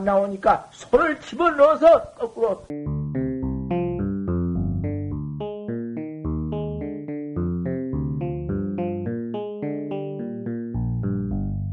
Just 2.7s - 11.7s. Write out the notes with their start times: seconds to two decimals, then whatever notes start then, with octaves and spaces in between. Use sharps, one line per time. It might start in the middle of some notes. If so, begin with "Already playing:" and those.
Already playing: D3
2.86 D2
3.15 C3
3.43 C2
3.71 F3
3.99 G2
4.28 F2
4.55 G1
4.84 D3
5.11 D2
5.40 G#3
5.68 A#2
5.97 D#3
6.25 D#2
6.52 G#3
6.81 D3
7.08 D3
7.36 F2
7.66 C3
7.93 D2
8.21 F3
8.49 G2
8.78 F3
9.06 A#2
9.34 G#3
9.62 D3
9.91 G3
10.19 A#2
10.46 A#2
10.74 A#1
11.03 G2
11.31 G1